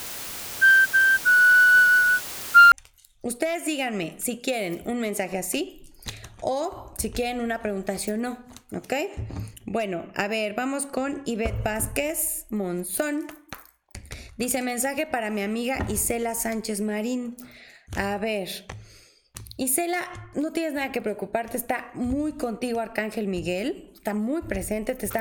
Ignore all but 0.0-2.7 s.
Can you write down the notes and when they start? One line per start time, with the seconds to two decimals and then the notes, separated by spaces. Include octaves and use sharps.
0.62 G6
0.93 G6
1.25 F#6
2.55 F6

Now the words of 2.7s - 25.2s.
Ustedes díganme si quieren un mensaje así o si quieren una pregunta sí o no. ¿Ok? Bueno, a ver, vamos con Ivette Vázquez Monzón. Dice mensaje para mi amiga Isela Sánchez Marín. A ver, Isela, no tienes nada que preocuparte, está muy contigo Arcángel Miguel, está muy presente, te está